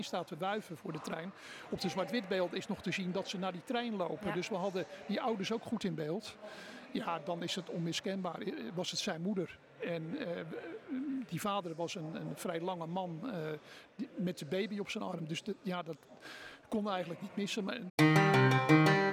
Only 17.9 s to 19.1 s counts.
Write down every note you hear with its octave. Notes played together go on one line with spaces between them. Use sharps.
D#3
G3
C3
C4
D#3
G3